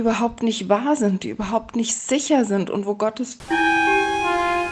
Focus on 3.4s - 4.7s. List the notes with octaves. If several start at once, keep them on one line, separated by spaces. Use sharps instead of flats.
E4 G5 G#5
G4
F4